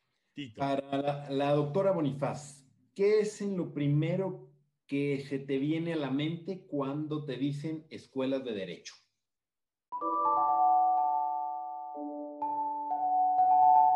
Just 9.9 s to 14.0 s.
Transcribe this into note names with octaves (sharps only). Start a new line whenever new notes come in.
B5
E4 B4 D5 D6
D6
A5
F#5
F#5
A5
D4 A4 D5
A5
F#5
F#5
A5
A5
A5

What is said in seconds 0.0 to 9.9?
Para la, doctora Bonifaz, ¿qué es en lo primero que se te viene a la mente cuando te dicen escuelas de derecho?